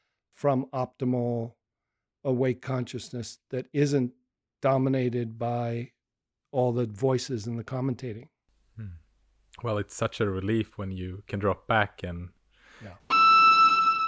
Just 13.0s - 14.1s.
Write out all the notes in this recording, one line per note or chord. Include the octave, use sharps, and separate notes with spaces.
E6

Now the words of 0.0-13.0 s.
from optimal awake consciousness that isn't dominated by all the voices and the commentating well it's such a relief when you can drop back and Yeah.